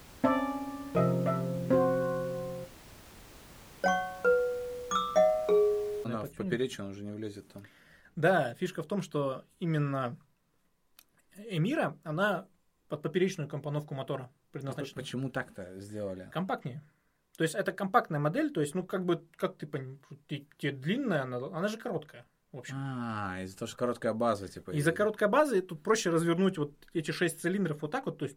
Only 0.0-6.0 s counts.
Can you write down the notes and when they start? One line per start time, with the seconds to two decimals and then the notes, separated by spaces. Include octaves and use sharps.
0.24 C4 C#4 D5 E5 A5
0.95 C3 F3 A#4 D#5 E5
1.26 D5 E5
1.70 C4 F#4 C5
3.84 C#5 F#5 C#6
4.25 B4
4.91 D6 E6
5.16 D#5 F#5
5.49 G#4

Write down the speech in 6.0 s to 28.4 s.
она под в поперечину уже не влезет там. Да, фишка в том, что именно Эмира, она под поперечную компоновку мотора предназначена. Почему так-то сделали? Компактнее. То есть это компактная модель, то есть, ну, как бы, как ты понимаешь, тебе длинная, она, она же короткая, в общем. А, из-за того, что короткая база, типа. Из-за короткой базы тут проще развернуть вот эти шесть цилиндров вот так вот, то есть